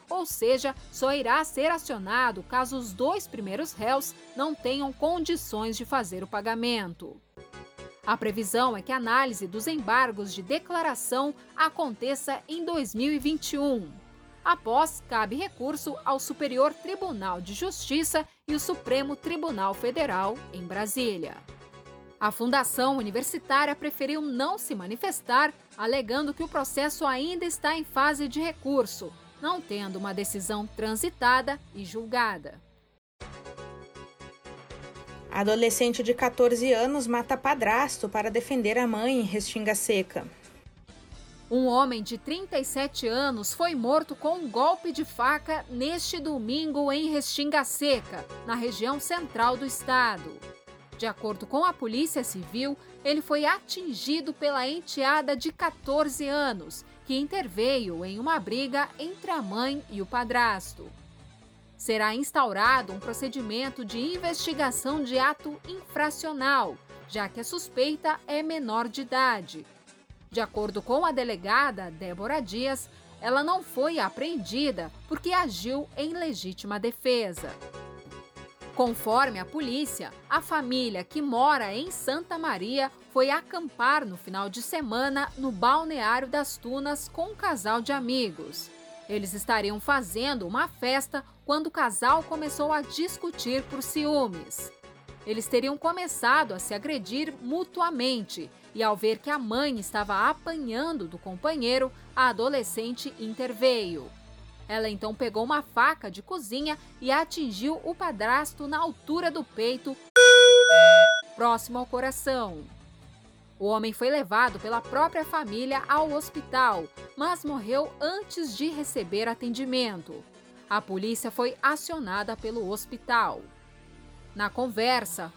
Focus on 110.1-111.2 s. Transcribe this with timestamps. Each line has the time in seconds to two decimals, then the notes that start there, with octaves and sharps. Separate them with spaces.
110.16 B4 F#6
110.69 E5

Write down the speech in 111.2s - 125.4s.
próximo ao coração. O homem foi levado pela própria família ao hospital, mas morreu antes de receber atendimento. A polícia foi acionada pelo hospital. Na conversa,